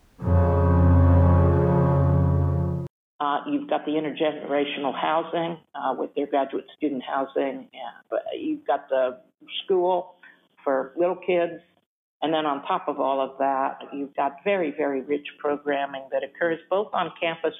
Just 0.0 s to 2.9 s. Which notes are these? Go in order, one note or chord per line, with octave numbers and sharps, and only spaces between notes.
F2 C#3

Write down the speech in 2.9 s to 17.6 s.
Uh, you've got the intergenerational housing uh, with their graduate student housing. You've got the school for little kids. And then on top of all of that, you've got very, very rich programming that occurs both on campus